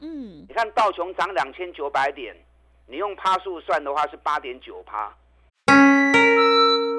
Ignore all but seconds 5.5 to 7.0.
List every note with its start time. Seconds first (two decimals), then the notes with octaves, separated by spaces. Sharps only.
5.68 C#4 B6
6.14 A#4
6.36 E6